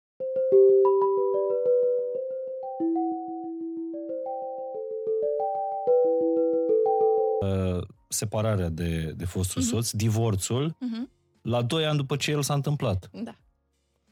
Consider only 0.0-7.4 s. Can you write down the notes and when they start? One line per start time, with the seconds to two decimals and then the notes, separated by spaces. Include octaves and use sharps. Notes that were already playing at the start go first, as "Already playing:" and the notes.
0.20 C5
0.36 C5
0.52 G4
0.69 G4
0.85 B5
1.02 B5
1.17 B4
1.34 D5
1.50 B4
1.66 B4
1.83 B4
1.99 B4
2.15 C5
2.31 C5
2.47 C5
2.63 G5
2.80 E4
2.96 F#5
3.12 E4
3.28 E4
3.44 E4
3.61 E4
3.77 E4
3.94 D5
4.09 C5
4.26 G5
4.42 C5
4.58 C5
4.75 A4
4.91 A4
5.07 A4
5.22 D5
5.40 G5
5.55 G5
5.72 G5
5.87 B4
6.05 E4
6.21 E4
6.37 B4
6.53 B4
6.69 A4
6.86 G5
7.01 A4
7.18 C5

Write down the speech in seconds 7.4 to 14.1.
separarea de, de fostul mm-hmm. soț, divorțul, mm-hmm. la doi ani după ce el s-a întâmplat. Da.